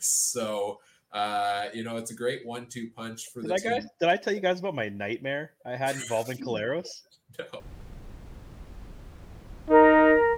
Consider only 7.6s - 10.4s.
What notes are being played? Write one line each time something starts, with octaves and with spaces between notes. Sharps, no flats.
D#4 A#4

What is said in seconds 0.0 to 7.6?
So, uh, you know, it's a great one-two punch for did the team. guys, did I tell you guys about my nightmare I had involving Collaros? No.